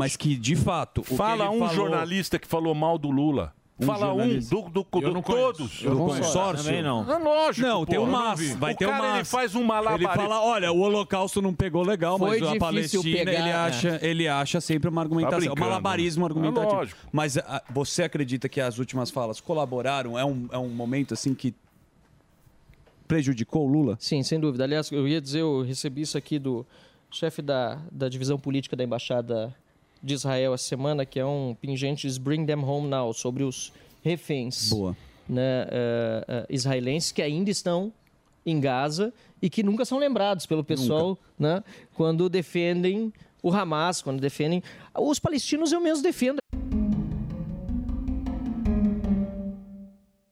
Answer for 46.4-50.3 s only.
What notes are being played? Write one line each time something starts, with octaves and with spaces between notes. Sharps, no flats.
C4
G#3
D#3
E3
F3
F#3
B3
C4
C4
C4
A#3
G#3
G3
G3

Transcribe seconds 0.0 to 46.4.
Mas que, de fato... que Fala um falou- jornalista que falou mal do Lula. Um Fala um do, do, do todos. Do consórcio? Também não. É lógico. Não, tem pô, o eu não Mas. Vai o ter o cara, ele Mas. faz um malabarismo. Ele fala, olha, o holocausto não pegou legal, Foi mas a Palestina, pegar, ele, é. acha, ele acha sempre uma argumentação. Tá brincando. malabarismo argumentativo. É lógico. mas ah, você acredita que as últimas falas colaboraram? É um, é um momento assim que prejudicou o Lula? Sim, sem dúvida. Aliás, eu ia dizer, eu recebi isso aqui do chefe da, da divisão política da Embaixada de Israel essa semana, que é um pingente diz Bring Them Home Now, sobre os reféns Boa. né, eh, eh, israelenses que ainda estão em Gaza e que nunca são lembrados pelo pessoal né, quando defendem o Hamas, quando defendem. Os palestinos eu mesmo defendo.